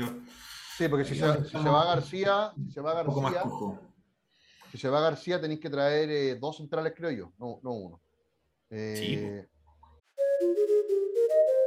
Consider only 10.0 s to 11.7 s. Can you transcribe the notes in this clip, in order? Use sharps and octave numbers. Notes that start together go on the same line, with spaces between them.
C#5
F4
G#4
G#4
G4
A#4
D#5
C5